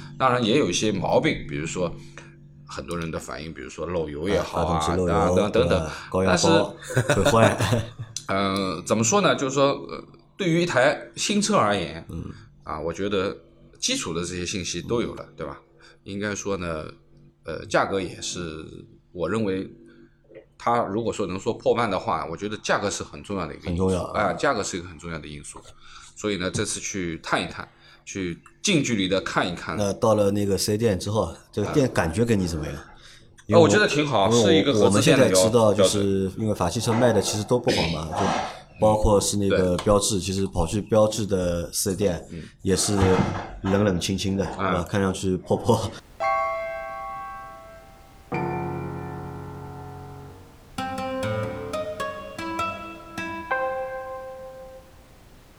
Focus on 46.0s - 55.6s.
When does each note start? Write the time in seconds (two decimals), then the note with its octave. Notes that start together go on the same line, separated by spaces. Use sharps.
46.20 E5 G5 C#6 C7
48.32 F#1 F3 F#5 A5 D7
50.78 C4
50.98 C4
51.23 A2
51.43 D2
51.73 D#5
52.00 C#5
52.38 E4
52.59 E5
53.18 E4
53.51 C5 G5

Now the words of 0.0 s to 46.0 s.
当然也有一些毛病，比如说很多人的反应，比如说漏油也好啊，等等等。高压但是包会坏，呃，怎么说呢？就是说，呃，对于一台新车而言，嗯，啊，我觉得基础的这些信息都有了，对吧？应该说呢，呃，价格也是，我认为，它如果说能说破万的话，我觉得价格是很重要的一个因素，很重要啊、价格是一个很重要的因素。所以呢，这次去探一探，去近距离的看一看，那到了那个四 S 店之后，这个店感觉给你怎么样？因为哦我觉得挺好是一个合我我们现在知道，就是因为法系车卖的其实都不好嘛，就 包括是那个标致，其实跑去标致的四 S 店嗯。也是冷冷清清的，对吧？看上去破破